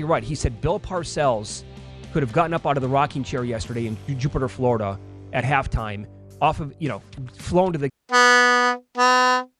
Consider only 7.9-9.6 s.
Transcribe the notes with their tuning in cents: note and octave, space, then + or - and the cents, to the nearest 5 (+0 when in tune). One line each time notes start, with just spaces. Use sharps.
B3 -10
B3 +35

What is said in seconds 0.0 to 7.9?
right. He said Bill Parcells could have gotten up out of the rocking chair yesterday in Jupiter, Florida, at halftime, off of you know, flown to the